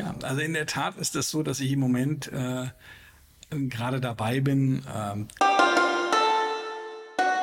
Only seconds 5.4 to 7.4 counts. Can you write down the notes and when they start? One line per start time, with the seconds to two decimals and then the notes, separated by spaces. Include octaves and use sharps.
5.41 G4
5.59 F4
5.77 F4
6.12 A4
7.19 F#4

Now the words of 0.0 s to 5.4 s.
Ja, also in der Tat ist das so, dass ich im Moment äh, gerade dabei bin, äh,